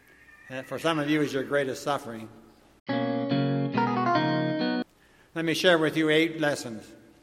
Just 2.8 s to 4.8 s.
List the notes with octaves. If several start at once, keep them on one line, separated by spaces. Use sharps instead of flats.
B2 A#3 C#4
C#3 F#3 A#3
B2 G#3 B3 A#4
G#4
F#4
F4
C#3 F3 A#3 D#4
F#3 B3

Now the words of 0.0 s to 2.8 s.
and for some of you is your greatest suffering.